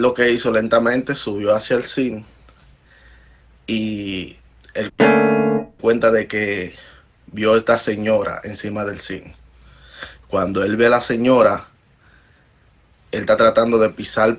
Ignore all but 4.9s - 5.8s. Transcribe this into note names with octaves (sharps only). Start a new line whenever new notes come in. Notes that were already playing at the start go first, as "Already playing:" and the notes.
D3 A3 A#3 C#4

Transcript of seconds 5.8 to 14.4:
cuenta de que vio a esta señora encima del zinc. Cuando él ve a la señora, él está tratando de pisar